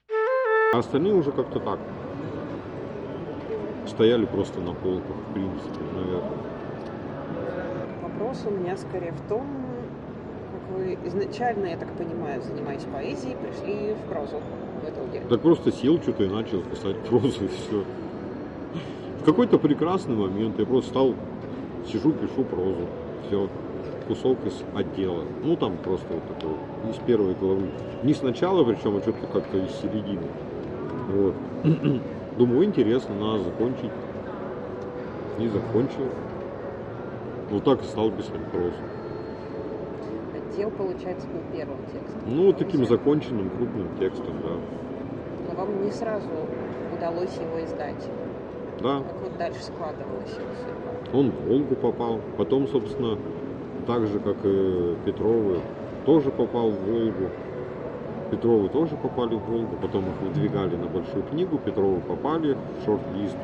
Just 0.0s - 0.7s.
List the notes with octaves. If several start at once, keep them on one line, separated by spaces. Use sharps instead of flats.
A4
C5
A4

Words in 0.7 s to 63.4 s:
А остальные уже как-то так. Стояли просто на полках, в принципе, наверное. Вопрос у меня скорее в том, как вы изначально, я так понимаю, занимаясь поэзией, пришли в прозу в итоге. Так просто сел что-то и начал писать прозу и все. В какой-то прекрасный момент я просто стал, сижу, пишу прозу. Все. Кусок из отдела. Ну там просто вот такой, из первой главы. Не сначала, причем, а что-то как-то из середины. Вот. Думаю, интересно, надо закончить. И закончил. Вот так и стал писать прозу. Отдел, получается, был первым текстом. Ну, вот таким законченным крупным текстом, да. Но вам не сразу удалось его издать. Да, Как вот дальше складывалась его судьба? он в Волгу попал. Потом, собственно, так же, как и Петровы, тоже попал в Волгу. Петровы тоже попали в Волгу, потом их выдвигали на большую книгу, Петровы попали в шорт-лист